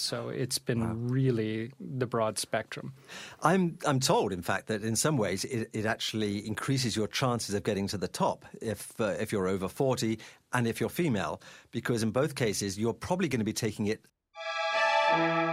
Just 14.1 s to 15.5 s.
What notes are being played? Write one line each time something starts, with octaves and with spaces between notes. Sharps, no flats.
E5 G#5 D6
D5 A5
E3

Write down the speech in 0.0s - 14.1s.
So it's been wow. really the broad spectrum. I'm I'm told, in fact, that in some ways it, it actually increases your chances of getting to the top if uh, if you're over 40 and if you're female, because in both cases you're probably going to be taking it